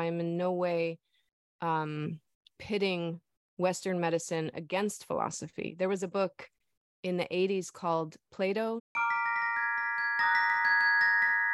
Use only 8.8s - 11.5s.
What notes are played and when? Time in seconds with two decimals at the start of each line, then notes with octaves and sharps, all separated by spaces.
8.95 A#5 D6 F6 D7
9.10 B6
9.26 A#6
9.36 B6
9.42 A#6
9.56 G#6
9.78 B6
9.98 G#6
10.19 A#5 D#6 F#6 A#6
10.35 B6
10.50 B6
10.65 G#6
10.81 G#6
11.01 A#6
11.22 B6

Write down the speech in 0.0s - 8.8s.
I'm in no way um, pitting Western medicine against philosophy. There was a book in the 80s called Plato,